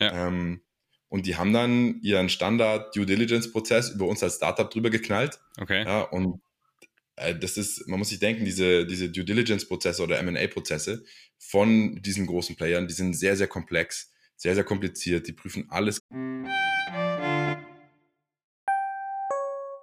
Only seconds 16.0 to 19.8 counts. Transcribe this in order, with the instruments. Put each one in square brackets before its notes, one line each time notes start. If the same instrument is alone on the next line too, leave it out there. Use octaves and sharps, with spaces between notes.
[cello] C3
G5
F3 D5
D3 F4
[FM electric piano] G5
C#5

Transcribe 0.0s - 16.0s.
Ja. Ähm, und die haben dann ihren Standard Due Diligence Prozess über uns als Startup drüber geknallt. Okay. Ja, und äh, das ist, man muss sich denken, diese, diese Due Diligence Prozesse oder M&A Prozesse von diesen großen Playern, die sind sehr, sehr komplex, sehr, sehr kompliziert, die prüfen alles